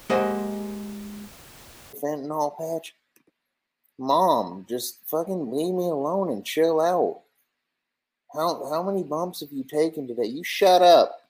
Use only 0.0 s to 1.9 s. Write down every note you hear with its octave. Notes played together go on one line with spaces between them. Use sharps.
G#3 A#3 G4 C5 D#5 F#5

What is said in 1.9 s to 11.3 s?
fentanyl patch? Mom, just fucking leave me alone and chill out. How how many bumps have you taken today? You shut up,